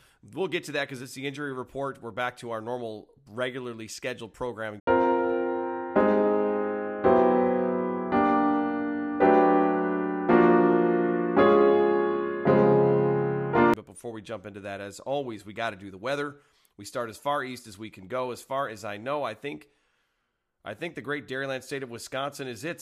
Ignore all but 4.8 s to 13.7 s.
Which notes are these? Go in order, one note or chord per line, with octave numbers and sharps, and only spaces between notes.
C4 F4 A#4
G#3 C4 D#4
F#3 B3 E4 G4 C5
A#3 D4 G4
F#3 A3 D4 G4 B4
F3 A#3 D4 F#4
G#3 C#4 F4 G#4 C#5
C#3 F3 G#3 C4
A#3 D4 F4 A#4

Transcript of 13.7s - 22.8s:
But before we jump into that, as always, we got to do the weather. We start as far east as we can go. As far as I know, I think. I think the great Dairyland state of Wisconsin is it.